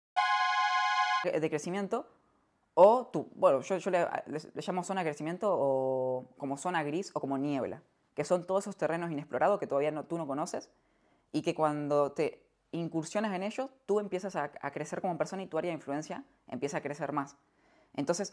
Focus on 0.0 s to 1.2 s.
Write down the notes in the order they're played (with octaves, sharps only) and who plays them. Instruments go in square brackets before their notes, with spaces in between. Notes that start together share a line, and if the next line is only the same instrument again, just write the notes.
[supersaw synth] F#5 G#5 C6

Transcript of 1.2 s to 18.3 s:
de crecimiento o tu, bueno, yo, le, llamo zona de crecimiento o como zona gris o como niebla, que son todos esos terrenos inexplorados que todavía no, tú no conoces y que cuando te incursionas en ellos, tú empiezas a, crecer como persona y tu área de influencia empieza a crecer más. Entonces,